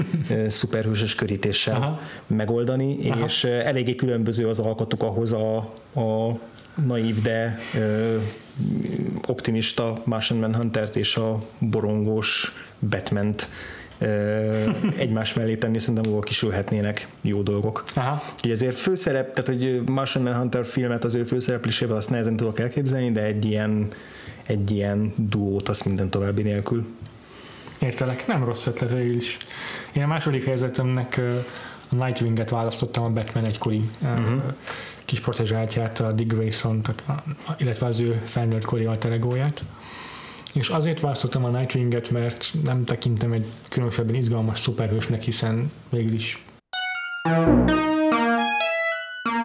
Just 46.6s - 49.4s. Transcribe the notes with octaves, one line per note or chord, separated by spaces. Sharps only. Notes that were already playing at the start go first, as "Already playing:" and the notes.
F#5
F6
E3
B1
D#4
A#3
G#5
E5
F#6
A#3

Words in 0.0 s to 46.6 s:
szuperhősös körítéssel Aha. Megoldani, Aha. És eléggé különböző az alkatuk ahhoz a, a naív, de ö, optimista Martian Manhuntert és a borongós Batman-t ö, egymás mellé tenni, szerintem ahol kisülhetnének jó dolgok. Aha. Ugye ezért főszerep, tehát hogy Martian Manhunter filmet az ő főszereplésével azt nehezen tudok elképzelni, de egy ilyen, egy ilyen duót azt minden további nélkül. Értelek, nem rossz ötlet végül is. Én a második helyzetemnek a Nightwing-et választottam, a Batman egykori uh-huh. kis protezsáltját, a Dick grayson illetve az ő felnőtt kori alter egóját. És azért választottam a Nightwing-et, mert nem tekintem egy különösebben izgalmas szuperhősnek, hiszen végül is